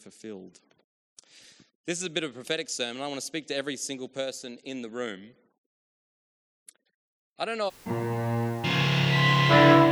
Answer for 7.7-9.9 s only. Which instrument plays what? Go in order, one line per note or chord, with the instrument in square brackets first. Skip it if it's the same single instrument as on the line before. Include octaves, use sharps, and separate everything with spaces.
[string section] A#2
[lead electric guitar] C#3 F3
[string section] C6 B6
[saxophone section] G2 D3 [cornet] E4